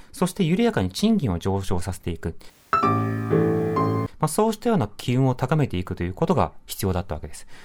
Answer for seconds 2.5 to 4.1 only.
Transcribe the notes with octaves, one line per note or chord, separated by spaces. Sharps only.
E6
A1 D6
G2 E3 A3
A1 C6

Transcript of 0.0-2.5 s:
そして緩やかに賃金を上昇させていく。